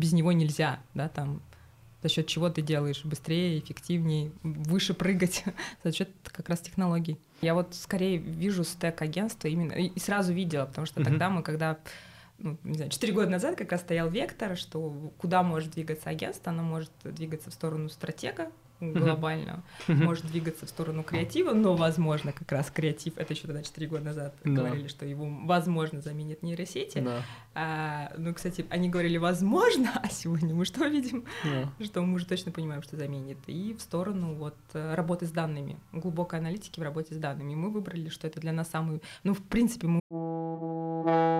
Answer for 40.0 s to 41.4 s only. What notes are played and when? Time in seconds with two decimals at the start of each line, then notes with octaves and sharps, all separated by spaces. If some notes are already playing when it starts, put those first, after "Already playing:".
40.12 E3
40.58 E3
41.04 E3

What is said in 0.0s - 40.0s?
без него нельзя, да, там, за счет чего ты делаешь быстрее, эффективнее, выше прыгать, за счет как раз технологий. Я вот скорее вижу стек агентства именно, и сразу видела, потому что угу. тогда мы, когда ну, не знаю, 4 года назад как раз стоял вектор, что куда может двигаться агентство, оно может двигаться в сторону стратега, глобально может двигаться в сторону креатива, но, возможно, как раз креатив, это еще тогда 4 года назад да. говорили, что его, возможно, заменит нейросети. Да. А, ну, кстати, они говорили «возможно», а сегодня мы что видим? Да. Что мы уже точно понимаем, что заменит. И в сторону вот работы с данными, глубокой аналитики в работе с данными. Мы выбрали, что это для нас самый... Ну, в принципе, мы